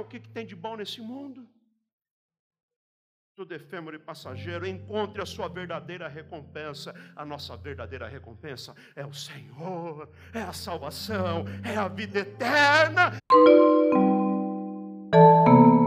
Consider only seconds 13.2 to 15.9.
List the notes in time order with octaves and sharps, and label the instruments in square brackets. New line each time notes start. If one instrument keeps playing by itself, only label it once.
[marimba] D#4 B4 C6
F4 D5
G3 C4
E3 A4 D5 A5
C3 A#3 B3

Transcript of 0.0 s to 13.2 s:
que, que tem de bom nesse mundo? Tudo efêmero e passageiro, encontre a sua verdadeira recompensa. A nossa verdadeira recompensa é o Senhor, é a salvação, é a vida eterna.